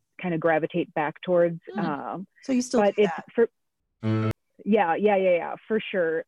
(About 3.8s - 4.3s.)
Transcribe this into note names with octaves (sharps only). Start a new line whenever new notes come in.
A2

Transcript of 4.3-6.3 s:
yeah, yeah, yeah, yeah, for sure.